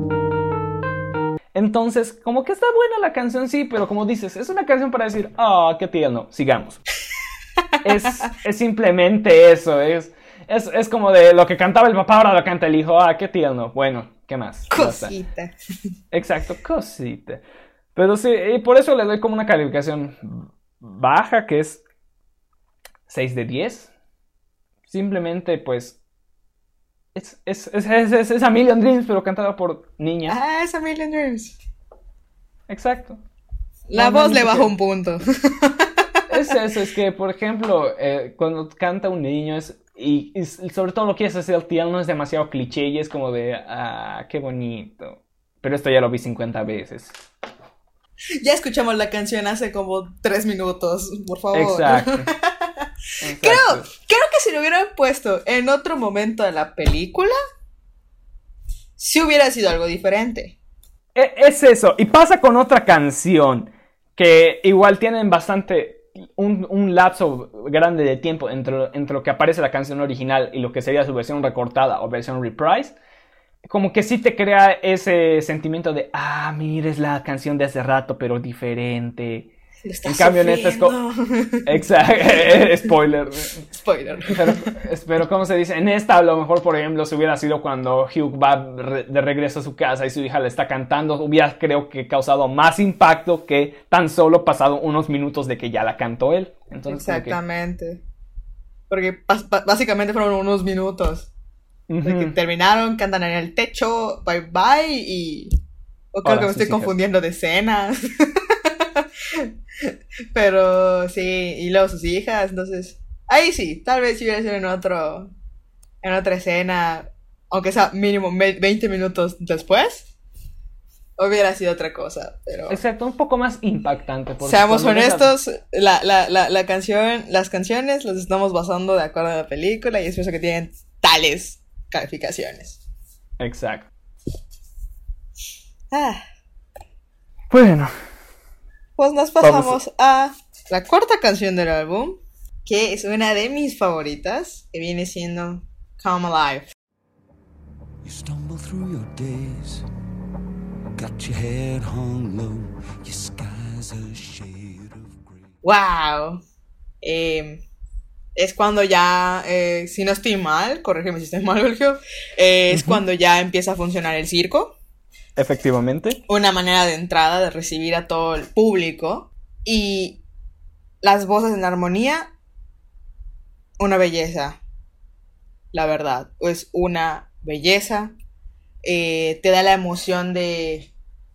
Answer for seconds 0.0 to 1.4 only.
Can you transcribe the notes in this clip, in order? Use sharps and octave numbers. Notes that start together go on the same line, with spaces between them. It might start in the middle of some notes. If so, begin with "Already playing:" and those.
Already playing: A1 G2 D#3
A#4
A#4
A4
C5
D#3 A#4